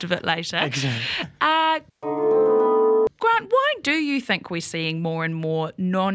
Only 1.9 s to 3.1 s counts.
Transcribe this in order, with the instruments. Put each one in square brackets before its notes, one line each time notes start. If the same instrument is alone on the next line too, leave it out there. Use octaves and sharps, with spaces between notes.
[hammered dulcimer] D3 D#4
A3 F4
C4
A3
B3
A3 B3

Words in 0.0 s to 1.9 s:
of it later. Exactly. Uh,